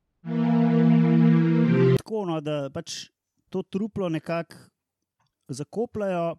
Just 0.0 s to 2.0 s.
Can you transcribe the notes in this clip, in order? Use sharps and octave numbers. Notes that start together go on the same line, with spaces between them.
E3 A#3
C3 F3 C4 G4